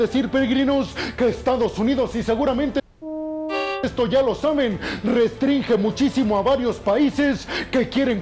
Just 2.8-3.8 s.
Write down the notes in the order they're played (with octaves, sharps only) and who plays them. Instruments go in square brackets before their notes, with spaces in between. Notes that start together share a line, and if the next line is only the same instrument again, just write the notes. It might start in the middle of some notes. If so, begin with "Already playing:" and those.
[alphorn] D#4
[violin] G4 C#5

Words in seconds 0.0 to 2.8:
decir, peregrinos, que Estados Unidos, y seguramente